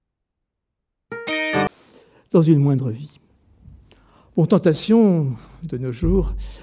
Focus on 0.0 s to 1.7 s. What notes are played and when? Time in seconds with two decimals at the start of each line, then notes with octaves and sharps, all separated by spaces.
1.12 A#4
1.28 D#4 A#6 D7 G7
1.53 G2 D3 D4 A6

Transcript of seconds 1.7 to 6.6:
dans une moindre vie. Bon, tentation de nos jours,